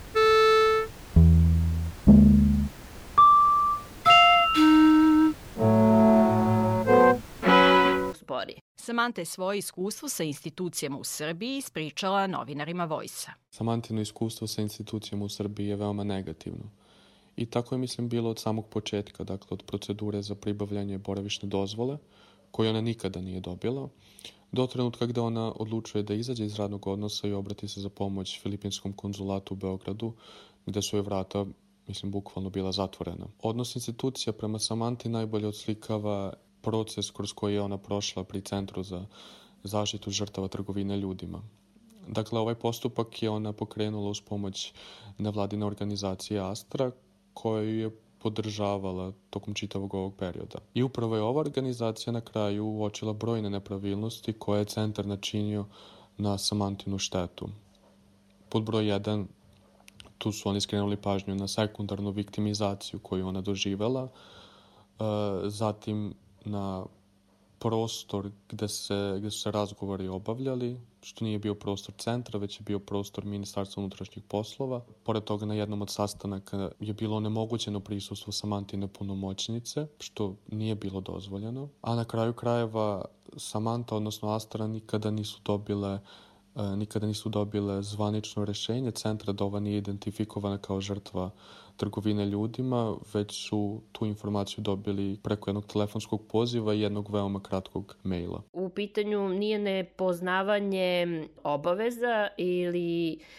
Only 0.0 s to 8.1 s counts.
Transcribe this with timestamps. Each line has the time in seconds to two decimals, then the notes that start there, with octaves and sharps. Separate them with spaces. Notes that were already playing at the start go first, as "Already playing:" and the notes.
0.16 A4
1.16 E2
2.07 D2 G#3 A#3
3.18 D6
4.06 F5 E6 F7
4.55 D#4
5.58 A2 F#3 A3
6.86 F#3 B3 A4 C5
7.44 F#3 C#4 B4